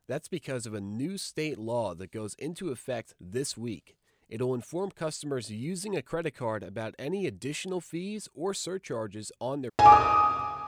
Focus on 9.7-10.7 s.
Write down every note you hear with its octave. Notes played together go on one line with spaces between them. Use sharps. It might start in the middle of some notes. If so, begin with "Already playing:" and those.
G#5
D6
D#6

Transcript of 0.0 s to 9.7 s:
That's because of a new state law that goes into effect this week. It'll inform customers using a credit card about any additional fees or surcharges on their